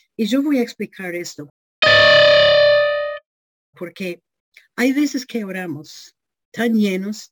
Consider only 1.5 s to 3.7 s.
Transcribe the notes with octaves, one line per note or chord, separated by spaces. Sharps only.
D5 D#5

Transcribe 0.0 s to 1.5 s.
Y yo voy a explicar esto